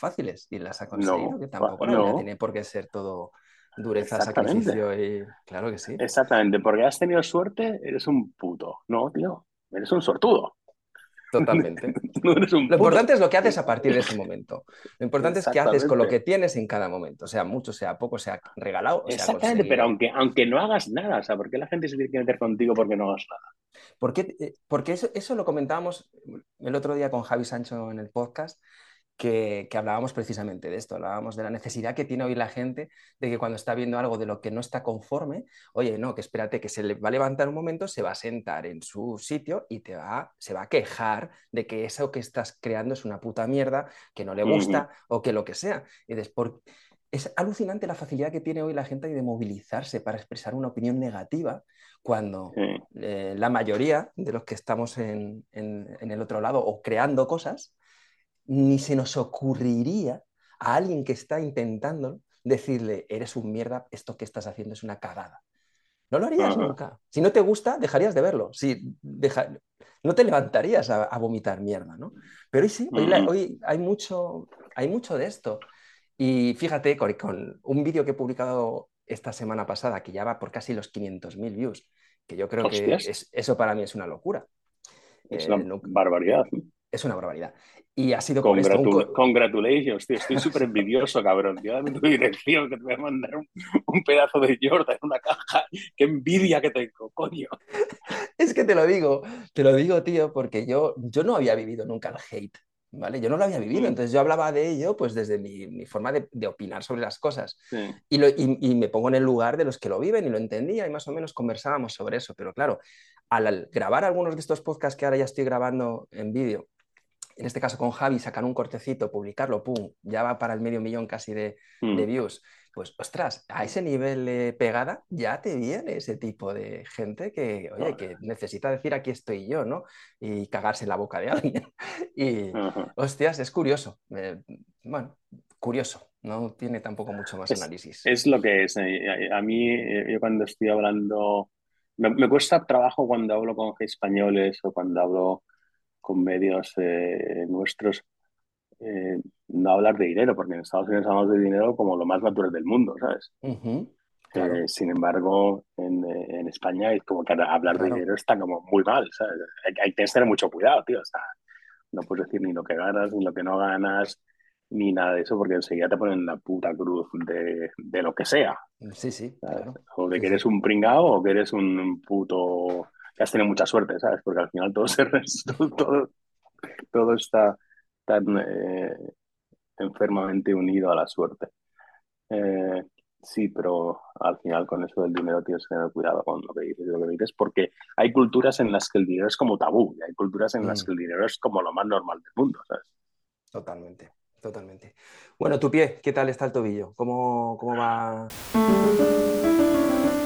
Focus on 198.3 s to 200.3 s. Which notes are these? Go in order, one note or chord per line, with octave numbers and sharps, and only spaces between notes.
A3
G3
G#3
D4
E4
D4
C#4
C4
D4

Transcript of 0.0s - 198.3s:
fáciles y las ha conseguido, que tampoco tiene por qué ser todo dureza, sacrificio y. Claro que sí. Exactamente, porque has tenido suerte, eres un puto. No, tío. Eres un sortudo. Totalmente. lo importante es lo que haces a partir de ese momento. Lo importante es qué haces con lo que tienes en cada momento, sea mucho, sea poco, sea regalado. Exactamente, pero aunque, aunque no hagas nada, o sea, ¿por qué la gente se tiene que meter contigo porque no hagas nada? Porque, eh, porque eso, eso lo comentábamos el otro día con Javi Sancho en el podcast que, hablábamos precisamente de esto, hablábamos de la necesidad que tiene hoy la gente de que cuando está viendo algo de lo que no está conforme, oye, no, que espérate, que se le va a levantar un momento, se va a sentar en su sitio y te va, se va a quejar de que eso que estás creando es una puta mierda, que no le gusta o que lo que sea. Y después, es alucinante la facilidad que tiene hoy la gente de movilizarse para expresar una opinión negativa cuando eh, la mayoría de los que estamos en, el otro lado o creando cosas, ni se nos ocurriría a alguien que está intentando decirle, eres un mierda, esto que estás haciendo es una cagada. No lo harías nunca. Si no te gusta, dejarías de verlo. Si no te levantarías a, vomitar mierda, ¿no? Pero hoy sí, hoy, hay, mucho, hay mucho de esto. Y fíjate, con, un vídeo que he publicado esta semana pasada, que ya va por casi los 500.000 views, que yo creo que eso para mí es una locura. Es una eh, barbaridad. Es una barbaridad. Y ha sido con Congratulations, tío. Estoy súper envidioso, cabrón. Tío, dame tu dirección que te voy a mandar un, pedazo de Jordan en una caja. Qué envidia que tengo, coño. Es que te lo digo, te lo digo, tío, porque yo, yo no había vivido nunca el hate. ¿vale? Yo no lo había vivido, mm. entonces yo hablaba de ello pues desde mi, forma de, opinar sobre las cosas. Y, y, me pongo en el lugar de los que lo viven y lo entendía y más o menos conversábamos sobre eso. Pero claro, al grabar algunos de estos podcasts que ahora ya estoy grabando en vídeo, en este caso con Javi, sacar un cortecito, publicarlo, pum, ya va para el medio millón casi de, mm. views. Pues, ostras, a ese nivel de pegada ya te viene ese tipo de gente que, oye, que necesita decir aquí estoy yo, ¿no? Y cagarse en la boca de alguien. y, hostias, es curioso. Eh, bueno, curioso, no tiene tampoco mucho más análisis. Es lo que es. Eh, a, mí, eh, yo cuando estoy hablando, me, me, cuesta trabajo cuando hablo con españoles o cuando hablo con medios eh, nuestros, eh, no hablar de dinero, porque en Estados Unidos hablamos de dinero como lo más natural del mundo, ¿sabes? Eh, sin embargo, en, en, España es como que hablar de dinero está como muy mal, ¿sabes? Hay, que tener mucho cuidado, tío. O sea, no puedes decir ni lo que ganas, ni lo que no ganas, ni nada de eso, porque enseguida te ponen la puta cruz de, de lo que sea. Sí, sí. O de que eres un pringao o que eres un puto que has tenido mucha suerte, ¿sabes? Porque al final todo, se, todo, todo está tan eh, enfermamente unido a la suerte. Eh, sí, pero al final con eso del dinero tienes que tener cuidado con lo que dices y lo que dices, porque hay culturas en las que el dinero es como tabú y hay culturas en las mm. que el dinero es como lo más normal del mundo, ¿sabes? Totalmente. Totalmente. Bueno, tu pie, ¿qué tal está el tobillo? ¿Cómo, cómo va?